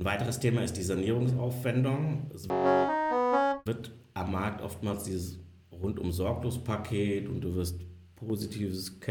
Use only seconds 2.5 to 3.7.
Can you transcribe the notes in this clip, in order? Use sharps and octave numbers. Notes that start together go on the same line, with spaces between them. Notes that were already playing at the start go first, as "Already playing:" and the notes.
Already playing: F#2 C#3 F#3
C#4
D#4
B3
C#4